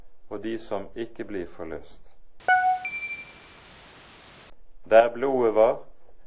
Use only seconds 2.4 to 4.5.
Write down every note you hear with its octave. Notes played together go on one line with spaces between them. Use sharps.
F#5
D7